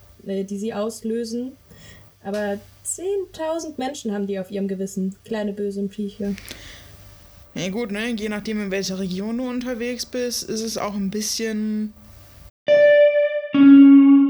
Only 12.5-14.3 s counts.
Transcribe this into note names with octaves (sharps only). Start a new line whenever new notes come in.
D5
C#4